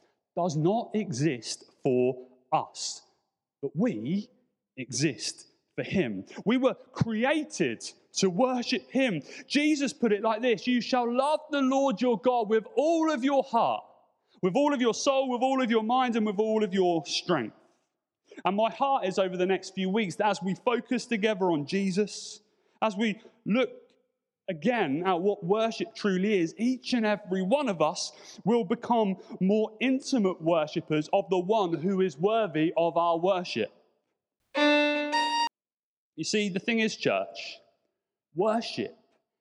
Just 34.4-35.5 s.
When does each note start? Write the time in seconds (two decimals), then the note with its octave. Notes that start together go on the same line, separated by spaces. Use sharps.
34.55 D4
35.12 A#5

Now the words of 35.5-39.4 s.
You see, the thing is, church, worship